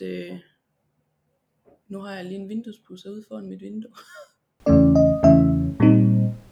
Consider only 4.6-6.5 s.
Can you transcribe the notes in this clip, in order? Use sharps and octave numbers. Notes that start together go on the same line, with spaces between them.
E2 C#3 E3 A3 C#4 D5
D#5
E2 C#3 E3 A3 C#4 E5
A#2 G3 C4 D#4